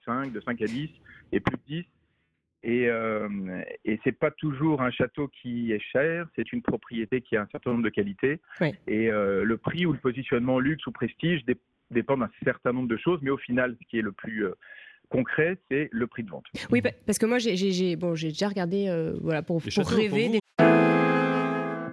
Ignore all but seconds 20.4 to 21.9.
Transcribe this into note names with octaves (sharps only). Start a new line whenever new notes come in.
E3 A3 B3 C4 E4 G#4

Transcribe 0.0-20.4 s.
5, de 5 à 10 et plus de 10 et, euh, et c'est pas toujours un château qui est cher, c'est une propriété qui a un certain nombre de qualités. Et euh, le prix ou le positionnement luxe ou prestige dépend d'un certain nombre de choses, mais au final, ce qui est le plus euh, concret, c'est le prix de vente. Oui, parce que moi, j'ai bon, j'ai déjà regardé, euh, voilà, pour, pour rêver des